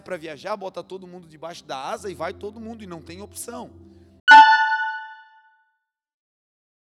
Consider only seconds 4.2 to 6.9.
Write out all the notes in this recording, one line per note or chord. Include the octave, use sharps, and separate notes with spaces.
A5 F#6